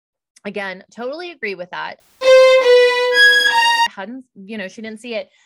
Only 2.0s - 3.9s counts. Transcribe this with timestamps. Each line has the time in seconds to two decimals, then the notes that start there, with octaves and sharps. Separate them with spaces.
2.24 C5
2.64 B4
3.16 G#6
3.53 A#5